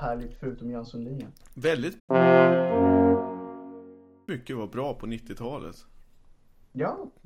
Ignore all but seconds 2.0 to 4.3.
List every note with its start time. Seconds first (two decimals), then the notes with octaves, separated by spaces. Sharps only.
2.11 C3 F3
2.71 F#2 A#3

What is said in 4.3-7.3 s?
mycket var bra på 90-talet. Ja.